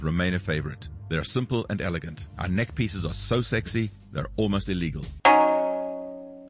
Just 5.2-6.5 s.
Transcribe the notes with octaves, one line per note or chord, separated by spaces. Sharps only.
F#3 C#4 D#4